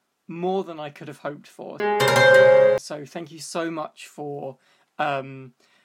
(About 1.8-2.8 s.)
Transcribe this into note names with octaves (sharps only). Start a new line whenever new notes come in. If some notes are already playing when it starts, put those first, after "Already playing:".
Already playing: G#3
C#3 C5
A#4
C5
G#3